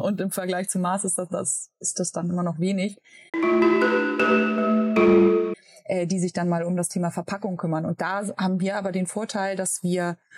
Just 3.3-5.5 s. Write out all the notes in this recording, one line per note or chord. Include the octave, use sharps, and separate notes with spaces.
E4
A3 F4
E4 G4
D4 G4 B4
A3 G4 B4
A3
G3 F4 A4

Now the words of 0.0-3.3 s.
Und im Vergleich zum Mars ist das, das, ist das dann immer noch wenig,